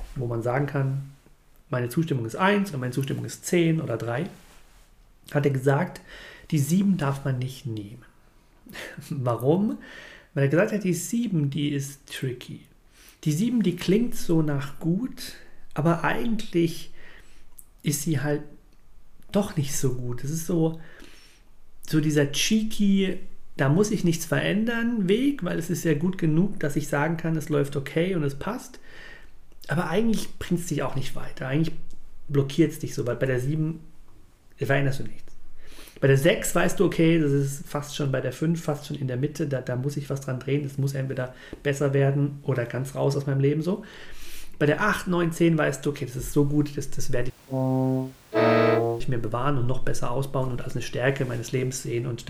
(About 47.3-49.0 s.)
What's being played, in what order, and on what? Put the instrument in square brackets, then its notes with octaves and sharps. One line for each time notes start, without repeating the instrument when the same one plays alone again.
[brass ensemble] C3
[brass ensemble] A#2 [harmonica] D#4 E4 A4